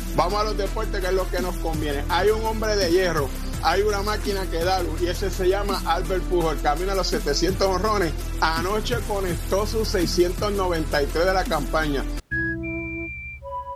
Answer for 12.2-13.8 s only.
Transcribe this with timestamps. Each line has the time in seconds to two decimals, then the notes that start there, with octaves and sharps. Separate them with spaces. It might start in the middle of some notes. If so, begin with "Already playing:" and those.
12.31 D1 B1 E4 G#6
12.63 D7
13.43 C#5 B5